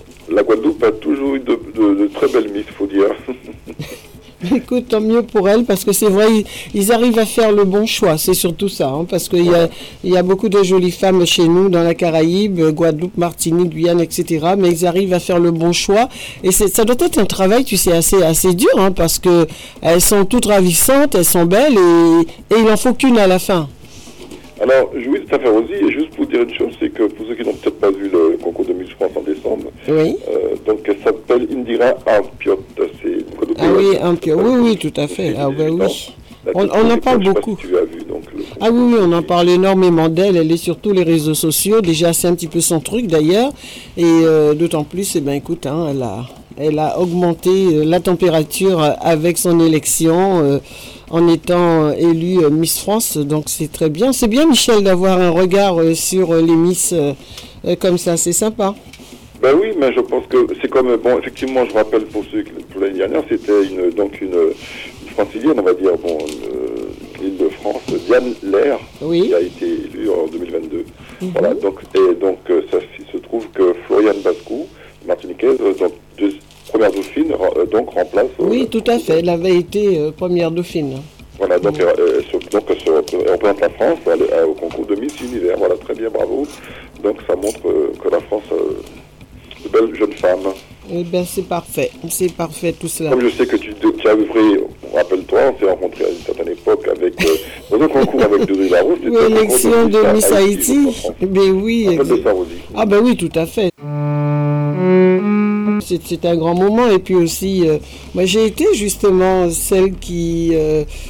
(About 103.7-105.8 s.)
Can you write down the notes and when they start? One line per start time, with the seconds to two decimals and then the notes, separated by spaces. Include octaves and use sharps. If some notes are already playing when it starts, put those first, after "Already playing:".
103.83 D3
104.76 F#3
105.22 G#3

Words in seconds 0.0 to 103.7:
la Guadeloupe a toujours eu de, très belles misses, faut dire. Écoute, tant mieux pour elle, parce que c'est vrai, ils, arrivent à faire le bon choix, c'est surtout ça, hein, parce qu'il y, a, y a beaucoup de jolies femmes chez nous, dans la Caraïbe, Guadeloupe, Martinique, Guyane, etc., mais ils arrivent à faire le bon choix, et ça doit être un travail, tu sais, assez, assez dur, hein, parce que elles sont toutes ravissantes, elles sont belles, et, et il en faut qu'une à la fin. Alors, oui, tout à fait, Rosie. Et juste pour dire une chose, c'est que pour ceux qui n'ont peut-être pas vu le concours de Miss France en décembre, oui. Euh, donc elle s'appelle Indira Ampiot. C'est Ah oui, Ampiot. Oui, oui, tout à fait. Ah ben oui. On, en parle beaucoup. tu as vu, donc, ah oui, oui, on en parle énormément d'elle. Elle est sur tous les réseaux sociaux. Déjà, c'est un petit peu son truc d'ailleurs. Et euh, d'autant plus, eh ben, écoute, hein, elle, a, elle a augmenté euh, la température avec son élection en étant élue euh, Miss France. Donc c'est très bien. C'est bien, Michel, d'avoir un regard euh, sur euh, les Miss comme ça. C'est sympa. Ben oui, mais je pense que c'est comme bon, effectivement, je rappelle pour ceux pour l'année dernière, c'était une donc une, francilienne, on va dire, bon, l'île de France, Diane Lair, qui a été élue en 2022. Mhm. Voilà, donc et donc ça se trouve que Floriane Bascou, martiniquaise, donc deux, première dauphine, euh, donc remplace. Euh, oui, tout à fait. Elle avait été euh, première dauphine. Voilà, donc, elle, donc elle, représente la France au concours de Miss Univers. Voilà, très bien, bravo. Donc ça montre que la France de belles jeunes femmes. Eh bien, c'est parfait. C'est parfait tout cela. Comme je sais que tu, tu as œuvré, rappelle-toi, on s'est rencontrés à une certaine époque avec, euh, dans un concours avec Denis Larousse. L'élection de Miss Haïti. Ben oui. Ah ben oui, tout à fait.